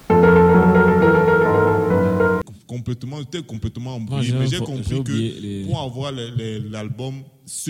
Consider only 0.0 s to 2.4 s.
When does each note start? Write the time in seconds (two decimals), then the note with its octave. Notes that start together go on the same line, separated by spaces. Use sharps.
0.10 F2 A4
0.23 A#4
0.36 A4
0.49 A#4
0.54 F#3
0.62 A4
0.75 A#4
0.88 A4
1.00 E3 A#4
1.15 A4
1.28 A#4
1.41 G#2 A4
1.54 A#4
1.67 A4
1.90 F#2 B4
2.20 A#4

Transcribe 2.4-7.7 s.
complètement, j'étais complètement embrouillé, j'ai mais j'ai compris oublié que les- pour avoir l'album ce